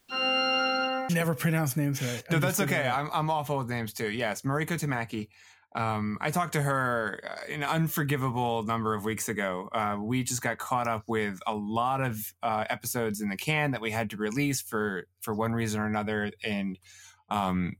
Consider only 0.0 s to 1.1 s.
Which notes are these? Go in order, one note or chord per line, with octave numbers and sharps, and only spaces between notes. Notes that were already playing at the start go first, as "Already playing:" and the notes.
C4 F6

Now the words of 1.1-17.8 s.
never pronounce names right. No, that's okay. I'm, I'm awful with names too. Yes, Mariko Tamaki. Um, I talked to her uh, an unforgivable number of weeks ago. Uh, we just got caught up with a lot of uh, episodes in the can that we had to release for for one reason or another, and um,